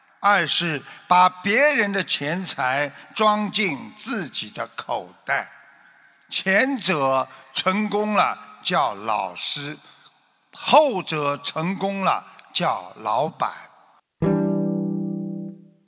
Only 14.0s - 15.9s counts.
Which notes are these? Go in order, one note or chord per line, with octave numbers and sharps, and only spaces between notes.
E3 G3 D4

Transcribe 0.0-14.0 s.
二是把别人的钱财装进自己的口袋，前者成功了叫老师，后者成功了叫老板，